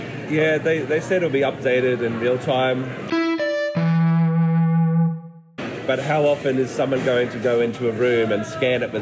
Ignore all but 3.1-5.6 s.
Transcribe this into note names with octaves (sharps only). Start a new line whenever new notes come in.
E4
D5
E3